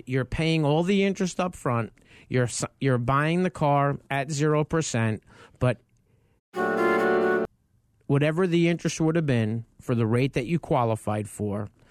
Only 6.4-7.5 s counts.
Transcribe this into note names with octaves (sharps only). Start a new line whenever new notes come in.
A#2 F#3 A3 D4 F#4 G4
F4
F#4
F#4